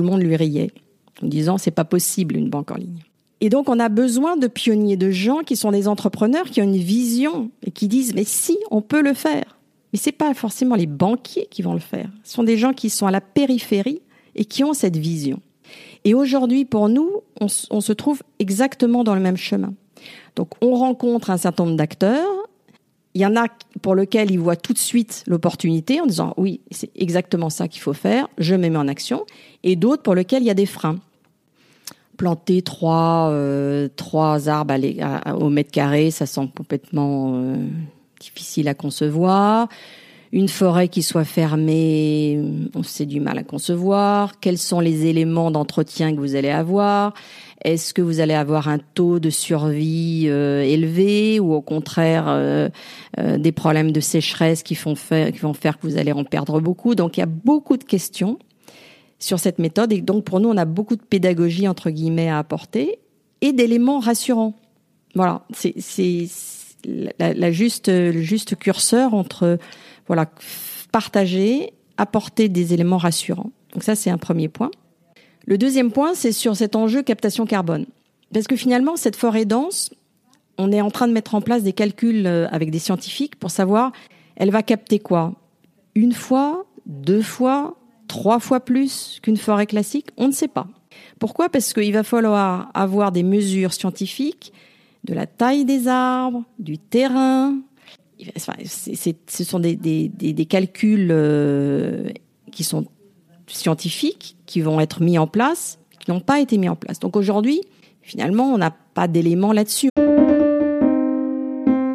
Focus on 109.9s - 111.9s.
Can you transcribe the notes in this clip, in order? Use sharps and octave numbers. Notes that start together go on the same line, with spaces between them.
D4
D4
C4 D#4
D4
D4
D4
C4 D#4
C4